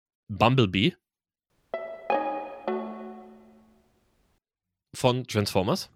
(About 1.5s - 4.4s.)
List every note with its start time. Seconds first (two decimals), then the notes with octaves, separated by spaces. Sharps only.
1.74 E5
2.10 D#4 C#5 G#5
2.68 A3 F#4